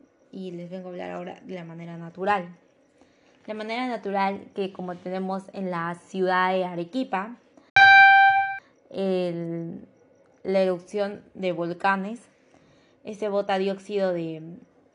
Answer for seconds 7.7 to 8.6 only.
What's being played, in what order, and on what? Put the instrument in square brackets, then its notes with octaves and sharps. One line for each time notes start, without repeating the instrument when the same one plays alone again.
[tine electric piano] G5